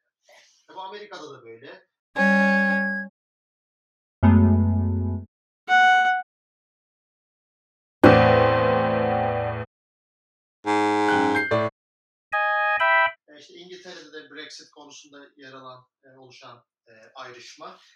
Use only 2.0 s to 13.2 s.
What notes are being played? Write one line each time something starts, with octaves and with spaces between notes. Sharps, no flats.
G3 C#4 G#6
F#2 G#3 A3 B3
F#5
E2 A2 C4 D5 F#5 G5
G#2
F#2 G5 F#6
G6 C7
A2 D5
D#5 G#5
E5 G5 B5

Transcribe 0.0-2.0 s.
Yani. E, bu Amerika'da da böyle.